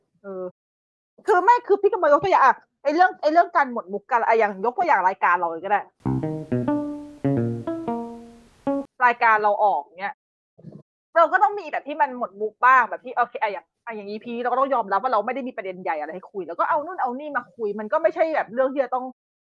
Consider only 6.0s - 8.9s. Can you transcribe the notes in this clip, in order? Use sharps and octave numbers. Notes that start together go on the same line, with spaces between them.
C2
D#3
B2
D4
C#3
A#2
E4
A#3
C#4